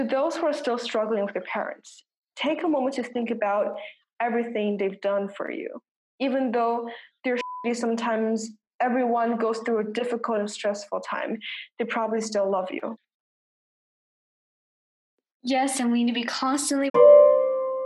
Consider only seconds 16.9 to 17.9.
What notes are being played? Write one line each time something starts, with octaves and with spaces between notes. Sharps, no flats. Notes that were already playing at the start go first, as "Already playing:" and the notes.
C5 D5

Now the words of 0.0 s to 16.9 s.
those who are still struggling with their parents, take a moment to think about everything they've done for you. Even though they're sometimes everyone goes through a difficult and stressful time, they probably still love you. Yes, and we need to be constantly